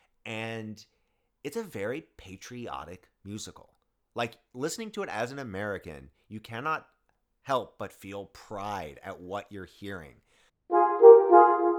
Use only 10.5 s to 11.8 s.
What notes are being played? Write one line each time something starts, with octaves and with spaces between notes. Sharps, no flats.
F4 G#4
G4 A#4
F4 G#4